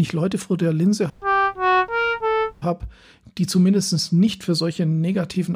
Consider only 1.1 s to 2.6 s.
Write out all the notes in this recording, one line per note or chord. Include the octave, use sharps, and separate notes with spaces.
G4
F#4
A#4
A4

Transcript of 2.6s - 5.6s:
habe, die zumindest nicht für solche negativen